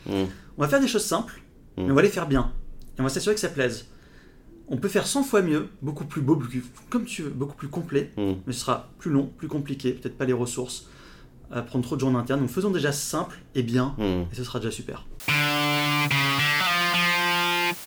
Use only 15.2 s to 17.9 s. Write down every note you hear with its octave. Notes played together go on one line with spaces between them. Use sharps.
D3
C#3
D3
F#3
F3
F3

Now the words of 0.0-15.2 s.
Mm. On va faire des choses simples, Mm. mais on va les faire bien. Et on va s'assurer que ça plaise. On peut faire 100 fois mieux, beaucoup plus beau, beaucoup- comme tu veux, beaucoup plus complet, Mm. mais ce sera plus long, plus compliqué, peut-être pas les ressources, à prendre trop de en interne. Donc faisons déjà simple et bien, et ce sera déjà super.